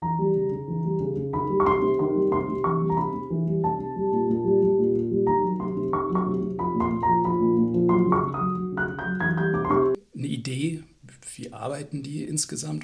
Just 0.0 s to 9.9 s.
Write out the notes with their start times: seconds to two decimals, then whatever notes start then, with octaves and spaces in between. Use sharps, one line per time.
0.02 E3 A#5
0.19 G3
0.36 C#3
0.51 C#3
0.68 E3
0.85 G3
1.00 C#3
1.17 C#3
1.33 D#3 B5
1.50 G3
1.60 C#6
1.66 C3 C6
1.82 C3
1.99 D#3 C6
2.15 G3
2.31 C3 C6
2.49 C3
2.64 E3 C#6
2.81 G3
2.89 A#5
2.97 C3 B5
3.13 C3
3.30 E3
3.47 G3
3.64 C3 A5
3.79 C3
3.96 G3
4.12 A#2
4.29 A#2
4.45 G3
4.62 G3
4.78 A#2
4.94 A#2
5.11 G3
5.27 D#3 A#5
5.43 F#3
5.59 C3 C6
5.77 C3
5.92 D#3 C#6
6.09 F#3
6.15 C#6
6.26 C3
6.41 C3
6.58 F3 B5
6.74 A#2
6.80 C6
6.91 A#2
7.03 F3 A#5
7.24 F3 B5
7.40 A#2
7.57 A#2
7.74 F3
7.89 F#3 C6
8.06 C#3
8.12 C#6
8.22 C#3
8.34 F#3 D#6
8.55 F#3
8.72 C#3
8.77 F#6
8.88 C#3
8.99 G6
9.05 F#3
9.20 E3 G#6
9.37 G3 G6
9.53 C3 D6
9.65 C6
9.70 C3 C#6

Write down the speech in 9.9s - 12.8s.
eine Idee, wie arbeiten die insgesamt.